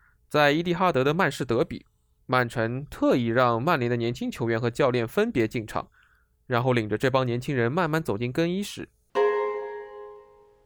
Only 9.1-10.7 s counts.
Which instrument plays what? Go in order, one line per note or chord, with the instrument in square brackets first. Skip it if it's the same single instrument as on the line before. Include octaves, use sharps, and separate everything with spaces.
[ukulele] G#4 A#4 C5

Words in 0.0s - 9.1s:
在伊蒂哈德的曼市德比，曼城特意让曼联的年轻球员和教练分别进场，然后领着这帮年轻人慢慢走进更衣室，